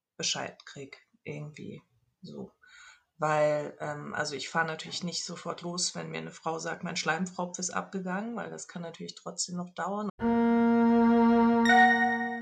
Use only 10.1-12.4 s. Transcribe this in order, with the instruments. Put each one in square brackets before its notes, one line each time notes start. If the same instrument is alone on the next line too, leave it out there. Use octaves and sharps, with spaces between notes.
[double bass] A#3
[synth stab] F#5 A#6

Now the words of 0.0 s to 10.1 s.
Bescheid krieg. Irgendwie so. Weil, ähm, also ich fahre natürlich nicht sofort los, wenn mir eine Frau sagt, mein Schleimfropf ist abgegangen, weil das kann natürlich trotzdem noch dauern.